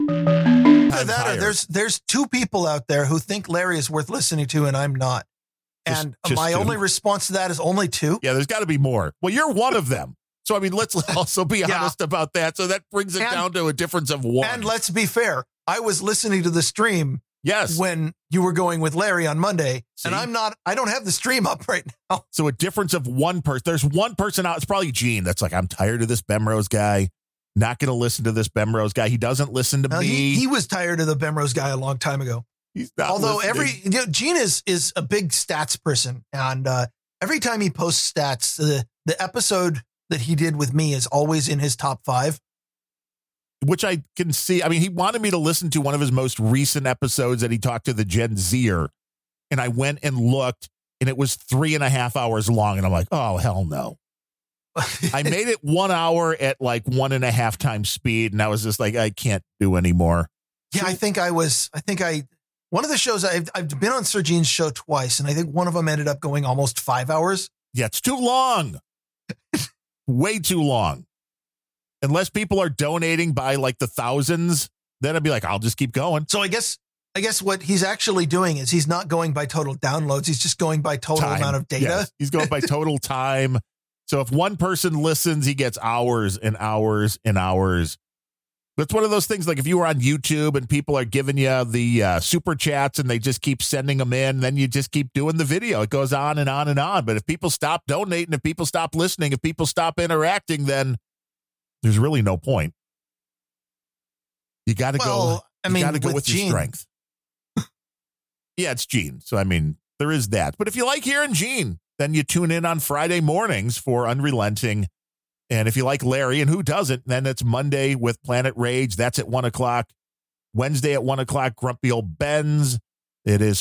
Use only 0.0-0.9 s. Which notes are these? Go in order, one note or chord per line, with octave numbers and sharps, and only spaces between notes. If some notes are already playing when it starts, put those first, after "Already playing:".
Already playing: D4
E3
E3
B3
D4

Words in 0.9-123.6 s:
times that higher. or there's there's two people out there who think Larry is worth listening to and I'm not. Just- And just my two. only response to that is only two. yeah, there's got to be more. Well, you're one of them. So, I mean, let's also be Yeah. honest about that. So that brings it And- down to a difference of one. And let's be fair. I was listening to the stream yes. when you were going with Larry on Monday, See? and I'm not. I don't have the stream up right now. So a difference of one person. There's one person out. It's probably Gene. That's like, I'm tired of this Bemrose guy. Not going to listen to this Bemrose guy. He doesn't listen to me. he, he was tired of the Bemrose guy a long time ago. He's not Although listening. every you know, Gene is is a big stats person, and uh, every time he posts stats, the the episode that he did with me is always in his top five. which I can see. I mean, he wanted me to listen to one of his most recent episodes that he talked to the Gen Zer, and I went and looked, and it was three and a half hours long, and I'm like, oh hell no. I made it one hour at like one and a half times speed, and I was just like, I can't do anymore. Yeah, I think I was. I think I. One of the shows I've I've been on Sir Gene's show twice, and I think one of them ended up going almost five hours. Yeah, it's too long. Way too long. Unless people are donating by like the thousands, then I'd be like, I'll just keep going. So I guess I guess what he's actually doing is he's not going by total downloads. He's just going by total Time. amount of data. Yes, he's going by total time. So if one person listens, he gets hours and hours and hours. It's one of those things like if you were on YouTube and people are giving you the uh, super chats and they just keep sending them in, then you just keep doing the video. It goes on and on and on. But if people stop donating, if people stop listening, if people stop interacting, then there's really no point. You got to go. Well, I you mean, got to go with with, your strength. yeah, it's Gene. So I mean, there is that. But if you like hearing Gene, then you tune in on Friday mornings for Unrelenting. And if you like Larry, and who doesn't, then it's Monday with Planet Rage. That's at one o'clock. Wednesday at one o'clock, Grumpy Old Bens. It is